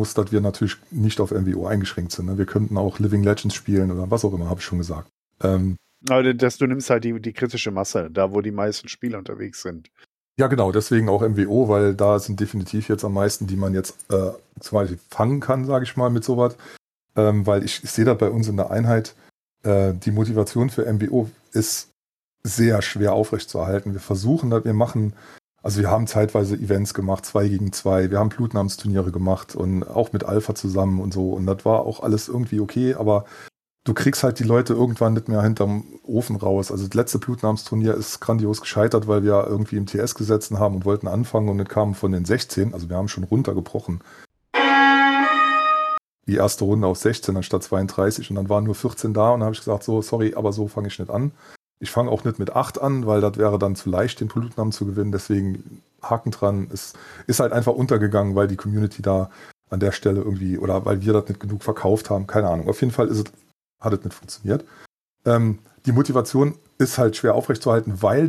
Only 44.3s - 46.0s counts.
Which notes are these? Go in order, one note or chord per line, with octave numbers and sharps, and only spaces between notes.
C#4
D#5